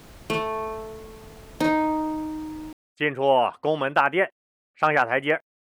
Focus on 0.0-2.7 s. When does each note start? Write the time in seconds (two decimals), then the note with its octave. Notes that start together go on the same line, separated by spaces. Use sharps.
0.30 A3
1.60 D#4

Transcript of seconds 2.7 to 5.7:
进出宫门大殿、上下台阶，